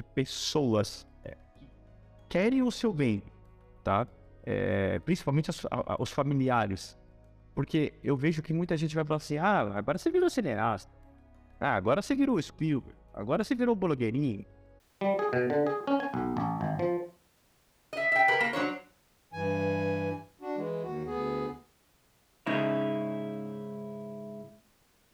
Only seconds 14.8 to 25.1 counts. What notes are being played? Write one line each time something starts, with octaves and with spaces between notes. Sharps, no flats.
G3
G#4
B2
D3
G#4
C#4
G#5
B1
A1
G#1
F3
D#5 E5
E5 G5
G4 G#4 A#4 B4
A#3
F#3 D4 C5 C#5
G2 E3 G#5
D4 F#4
E3 G#3
D#2 F#4
D2 B3 G#4
G#2 C#3 C#4 D#4 E4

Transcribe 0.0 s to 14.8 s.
pessoas é, que querem o seu bem, tá? É, principalmente as, a, os familiares. Porque eu vejo que muita gente vai falar assim: ah, agora você virou cineasta. Ah, agora você virou Spielberg. Agora você virou blogueirinho.